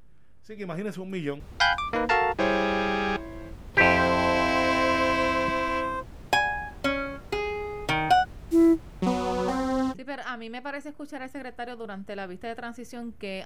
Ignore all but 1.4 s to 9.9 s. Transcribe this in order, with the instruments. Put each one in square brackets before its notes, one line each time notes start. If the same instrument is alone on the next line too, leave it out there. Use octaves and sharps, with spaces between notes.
[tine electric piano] F5 G5 G#5 B5 F#6 G6
D6
A#3 D#4 B4
F#4 A4 A#4 F5 A5 A#5
[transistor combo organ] G3 G#4 [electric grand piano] E4 C5 C#5
[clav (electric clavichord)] F2 G4 [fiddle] C4 E4 [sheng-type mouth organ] C5
[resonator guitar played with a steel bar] G#5
C#4
G#4
D#3
F#5
[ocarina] E4
[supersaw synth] F#3 B3
C4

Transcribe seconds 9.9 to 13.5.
Sí, pero a mí me parece escuchar al secretario durante la vista de transición que